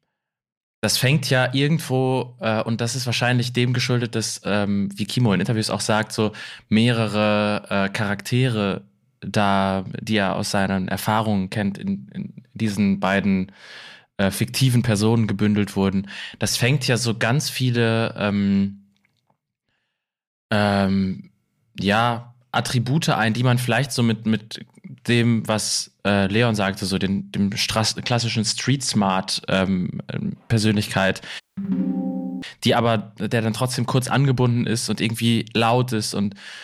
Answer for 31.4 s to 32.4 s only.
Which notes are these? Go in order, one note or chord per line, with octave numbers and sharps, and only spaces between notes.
G3
F#3
C4
D4